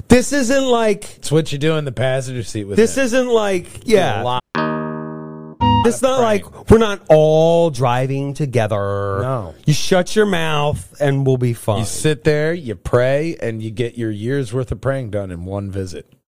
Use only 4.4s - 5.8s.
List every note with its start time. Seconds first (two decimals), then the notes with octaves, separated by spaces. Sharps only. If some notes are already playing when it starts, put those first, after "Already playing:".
4.55 D#2 D#4
5.60 D#2 G#2 B3 A#5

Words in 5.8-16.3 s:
This of not praying. like we're not all driving together. No. You shut your mouth and we'll be fine. You sit there, you pray, and you get your year's worth of praying done in one visit.